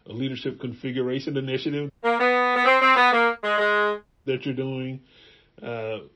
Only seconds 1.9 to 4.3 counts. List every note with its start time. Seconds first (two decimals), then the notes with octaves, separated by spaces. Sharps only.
2.03 A#3
2.18 B3
2.55 B3
2.65 C4
2.80 C4
2.95 B3
3.12 A#3
3.42 G#3
3.58 G#3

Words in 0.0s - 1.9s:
a leadership configuration initiative